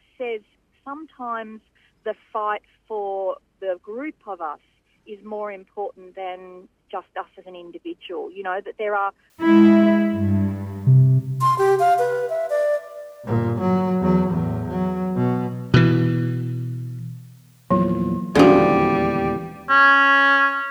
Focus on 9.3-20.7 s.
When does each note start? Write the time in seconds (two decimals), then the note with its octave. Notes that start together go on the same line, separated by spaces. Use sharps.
9.41 G#3 E4
10.12 G2
10.87 C3
11.41 C6
11.58 G4
11.79 F5
11.99 B4
12.30 E5
12.50 D5
13.25 G1 A#2
13.61 F#3
14.01 E2 F#3
14.30 E2 A2
14.68 F#3
15.16 B2
15.74 B2 E3
17.71 E2 A#2 F3 F#3
18.35 D#1 E2 D3 F3 G3 G#3 C#4 F#4
19.70 C#4